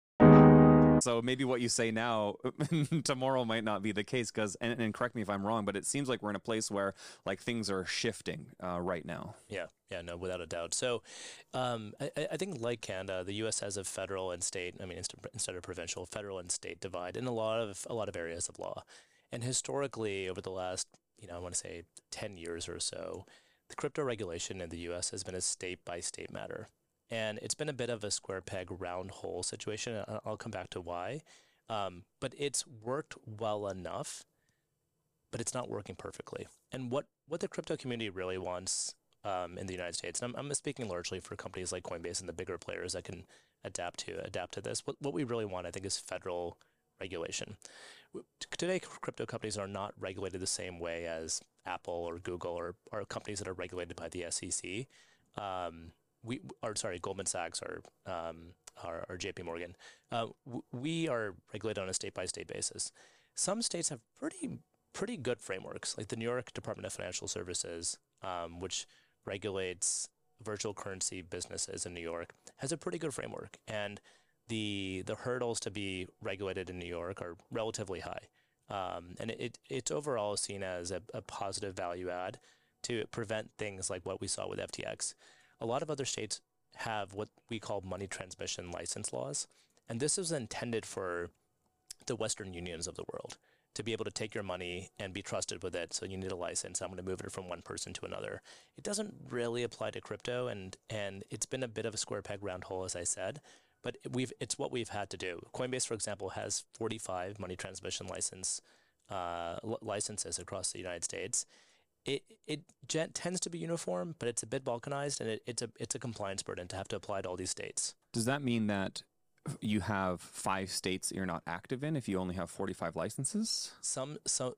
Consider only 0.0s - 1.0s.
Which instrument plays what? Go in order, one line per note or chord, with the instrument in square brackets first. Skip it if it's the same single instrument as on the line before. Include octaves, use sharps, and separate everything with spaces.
[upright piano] D#2 D#3 G#3 B3 D#4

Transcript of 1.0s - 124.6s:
so maybe what you say now tomorrow might not be the case because, and, and, correct me if I'm wrong, but it seems like we're in a place where like things are shifting uh, right now. Yeah. Yeah. No, without a doubt. So um, I, I, think like Canada, the U.S. has a federal and state, I mean, instead of provincial, federal and state divide in a lot of, a lot of areas of law. And historically, over the last, you know, I want to say 10 years or so, the crypto regulation in the U.S. has been a state by state matter. And it's been a bit of a square peg, round hole situation. I'll come back to why. Um, but it's worked well enough, but it's not working perfectly. And what, what the crypto community really wants um, in the United States, and I'm, I'm speaking largely for companies like Coinbase and the bigger players that can adapt to adapt to this. What, what we really want, I think, is federal regulation. Today, crypto companies are not regulated the same way as Apple or Google or, or companies that are regulated by the SEC. Um, we are sorry, Goldman Sachs or um, or, or J.P. Morgan, uh, we are regulated on a state by state basis. Some states have pretty pretty good frameworks, like the New York Department of Financial Services, um, which regulates virtual currency businesses in New York, has a pretty good framework, and the the hurdles to be regulated in New York are relatively high, um, and it it's overall seen as a, a positive value add to prevent things like what we saw with FTX. A lot of other states have what we call money transmission license laws. And this is intended for the Western unions of the world to be able to take your money and be trusted with it. So you need a license. I'm going to move it from one person to another. It doesn't really apply to crypto, and and it's been a bit of a square peg round hole, as I said. But we've it's what we've had to do. Coinbase, for example, has 45 money transmission license uh, licenses across the United States, it it tends to be uniform, but it's a bit balkanized, and it, it's a it's a compliance burden to have to apply to all these states. Does that mean that you have five states that you're not active in if you only have 45 licenses? Some some